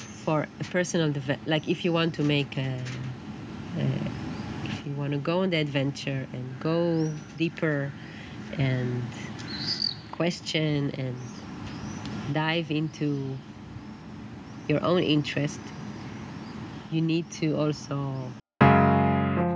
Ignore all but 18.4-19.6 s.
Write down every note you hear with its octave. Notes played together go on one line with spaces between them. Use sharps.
F#2 C#3 G#3
F3